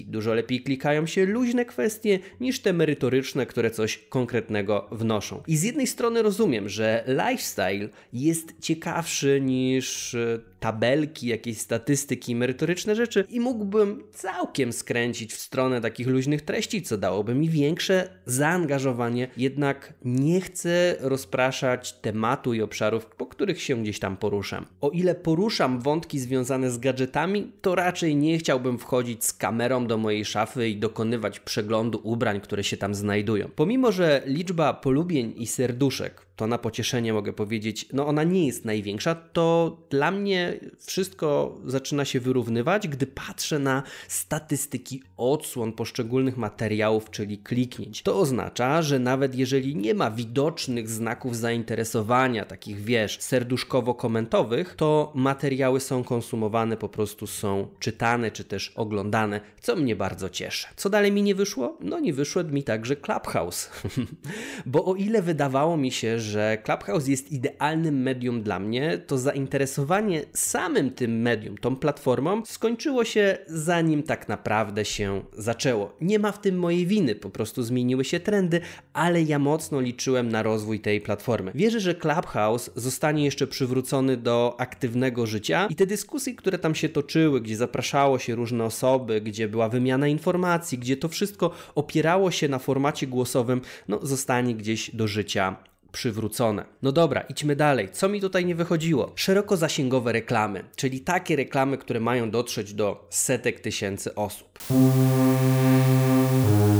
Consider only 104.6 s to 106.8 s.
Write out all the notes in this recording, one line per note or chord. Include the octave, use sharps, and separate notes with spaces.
C3
G#2